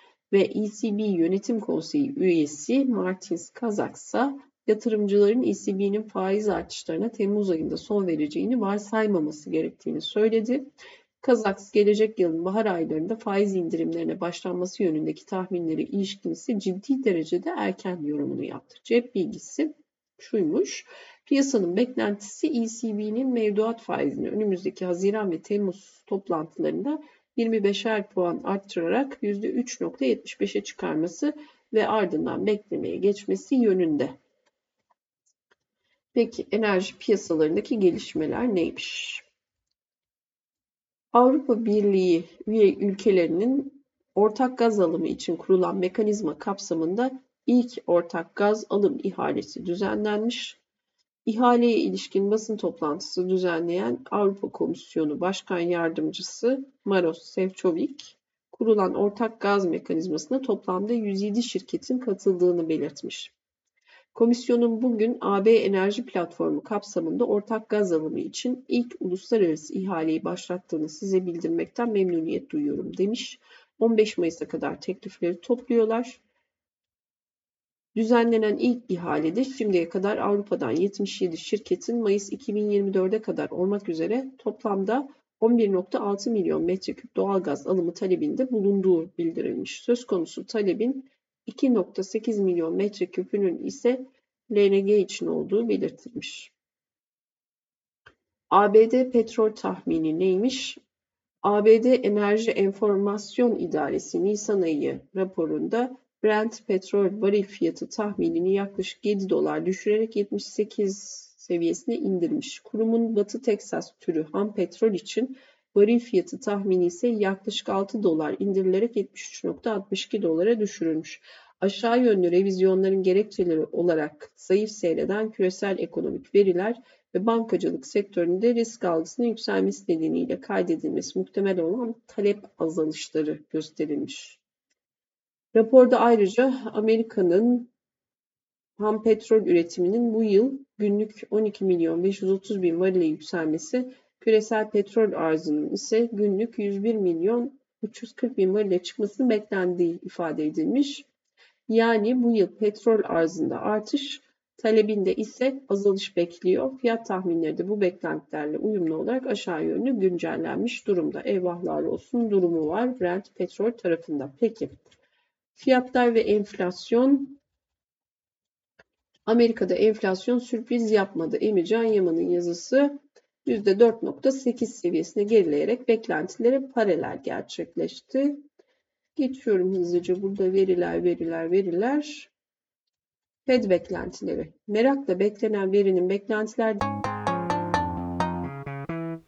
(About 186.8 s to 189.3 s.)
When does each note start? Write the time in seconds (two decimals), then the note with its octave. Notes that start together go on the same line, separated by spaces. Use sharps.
186.81 G#2 C#4
187.04 G#2 C4
187.27 F3 C#4
187.50 G#2 D4
187.73 F2 D4
187.97 F2
188.19 F2 D#4
188.43 C#3
188.66 C#3
188.89 E3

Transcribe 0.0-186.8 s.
ve ECB Yönetim Konseyi üyesi Martins Kazaksa yatırımcıların ECB'nin faiz artışlarına Temmuz ayında son vereceğini varsaymaması gerektiğini söyledi. Kazaks gelecek yılın bahar aylarında faiz indirimlerine başlanması yönündeki tahminleri ilişkin ciddi derecede erken yorumunu yaptı. Cep bilgisi şuymuş. Piyasanın beklentisi ECB'nin mevduat faizini önümüzdeki Haziran ve Temmuz toplantılarında 25'er puan arttırarak %3.75'e çıkarması ve ardından beklemeye geçmesi yönünde. Peki enerji piyasalarındaki gelişmeler neymiş? Avrupa Birliği üye ülkelerinin ortak gaz alımı için kurulan mekanizma kapsamında ilk ortak gaz alım ihalesi düzenlenmiş. İhaleye ilişkin basın toplantısı düzenleyen Avrupa Komisyonu Başkan Yardımcısı Maros Sefcovic, kurulan ortak gaz mekanizmasına toplamda 107 şirketin katıldığını belirtmiş. Komisyonun bugün AB Enerji Platformu kapsamında ortak gaz alımı için ilk uluslararası ihaleyi başlattığını size bildirmekten memnuniyet duyuyorum demiş. 15 Mayıs'a kadar teklifleri topluyorlar. Düzenlenen ilk ihalede şimdiye kadar Avrupa'dan 77 şirketin Mayıs 2024'e kadar olmak üzere toplamda 11.6 milyon metreküp doğalgaz alımı talebinde bulunduğu bildirilmiş. Söz konusu talebin 2.8 milyon metreküpünün ise LNG için olduğu belirtilmiş. ABD petrol tahmini neymiş? ABD Enerji Enformasyon İdaresi Nisan ayı raporunda Brent petrol varil fiyatı tahminini yaklaşık 7 dolar düşürerek 78 seviyesine indirmiş. Kurumun Batı Teksas türü ham petrol için varil fiyatı tahmini ise yaklaşık 6 dolar indirilerek 73.62 dolara düşürülmüş. Aşağı yönlü revizyonların gerekçeleri olarak zayıf seyreden küresel ekonomik veriler ve bankacılık sektöründe risk algısının yükselmesi nedeniyle kaydedilmesi muhtemel olan talep azalışları gösterilmiş. Raporda ayrıca Amerika'nın ham petrol üretiminin bu yıl günlük 12 milyon 530 bin varile yükselmesi, küresel petrol arzının ise günlük 101 milyon 340 bin varile çıkmasının beklendiği ifade edilmiş. Yani bu yıl petrol arzında artış, talebinde ise azalış bekliyor. Fiyat tahminleri de bu beklentilerle uyumlu olarak aşağı yönlü güncellenmiş durumda. Eyvahlar olsun durumu var Brent petrol tarafında. Peki Fiyatlar ve enflasyon Amerika'da enflasyon sürpriz yapmadı. Emircan Yaman'ın yazısı %4.8 seviyesine gerileyerek beklentilere paralel gerçekleşti. Geçiyorum hızlıca burada veriler, veriler, veriler. Fed beklentileri. Merakla beklenen verinin beklentiler